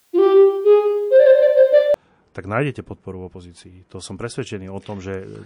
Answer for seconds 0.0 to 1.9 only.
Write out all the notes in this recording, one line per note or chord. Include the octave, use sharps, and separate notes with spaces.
F4
G4
G#4
C5
D5
C5
D5
C5
D5